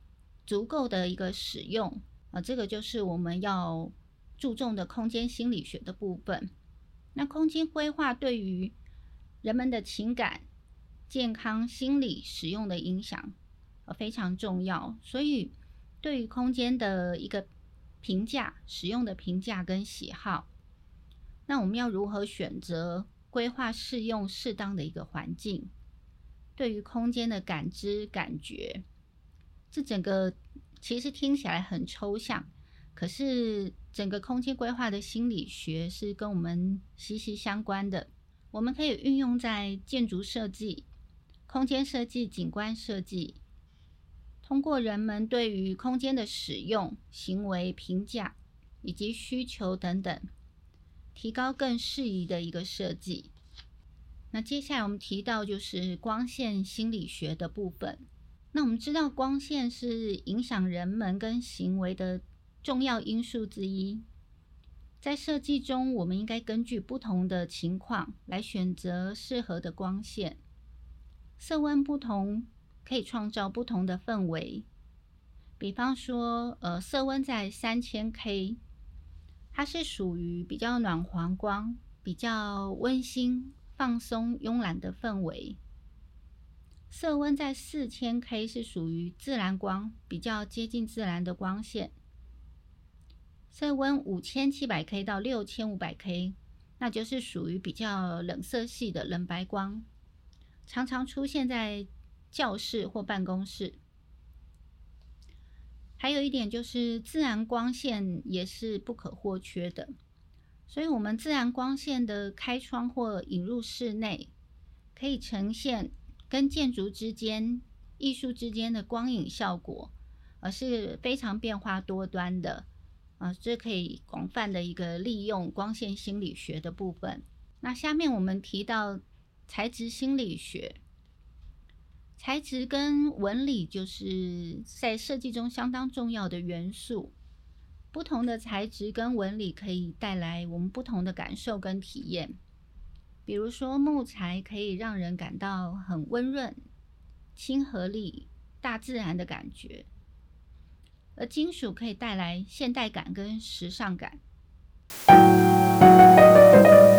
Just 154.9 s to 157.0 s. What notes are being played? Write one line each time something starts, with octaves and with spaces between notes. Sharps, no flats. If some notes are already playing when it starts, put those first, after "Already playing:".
A2 F#3 G5
A2 F#3 F#5
F#5
D#5
D5
A2 G3 C5
D#5
D5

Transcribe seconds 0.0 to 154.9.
足够的一个使用啊，这个就是我们要注重的空间心理学的部分。那空间规划对于人们的情感、健康、心理使用的影响，呃非常重要。所以，对于空间的一个评价、使用的评价跟喜好，那我们要如何选择规划适用适当的一个环境？对于空间的感知、感觉，这整个其实听起来很抽象，可是整个空间规划的心理学是跟我们息息相关的。我们可以运用在建筑设计、空间设计、景观设计，通过人们对于空间的使用、行为评价以及需求等等，提高更适宜的一个设计。那接下来我们提到就是光线心理学的部分。那我们知道光线是影响人们跟行为的重要因素之一。在设计中，我们应该根据不同的情况来选择适合的光线。色温不同，可以创造不同的氛围。比方说，呃，色温在三千 K，它是属于比较暖黄光、比较温馨、放松、慵懒的氛围。色温在四千 K 是属于自然光，比较接近自然的光线。色温五千七百 K 到六千五百 K，那就是属于比较冷色系的冷白光，常常出现在教室或办公室。还有一点就是自然光线也是不可或缺的，所以我们自然光线的开窗或引入室内，可以呈现跟建筑之间、艺术之间的光影效果，而是非常变化多端的。啊，这可以广泛的一个利用光线心理学的部分。那下面我们提到材质心理学，材质跟纹理就是在设计中相当重要的元素。不同的材质跟纹理可以带来我们不同的感受跟体验。比如说木材可以让人感到很温润、亲和力、大自然的感觉，而金属可以带来现代感跟时尚感。